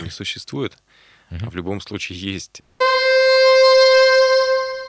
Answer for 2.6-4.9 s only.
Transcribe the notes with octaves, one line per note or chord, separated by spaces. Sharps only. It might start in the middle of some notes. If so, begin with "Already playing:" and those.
C5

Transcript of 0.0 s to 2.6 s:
не существует. Uh-huh. В любом случае есть